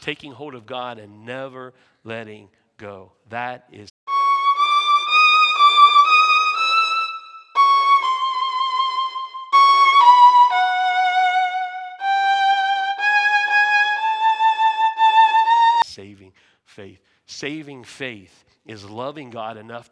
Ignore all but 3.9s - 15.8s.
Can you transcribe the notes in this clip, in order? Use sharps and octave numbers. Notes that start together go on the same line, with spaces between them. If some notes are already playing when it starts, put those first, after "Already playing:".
C#6
D6
D#6
D6
D#6
E6
C#6
C6
C#6
B5
F#5
G5
G#5
G#5
A5
A5
A#5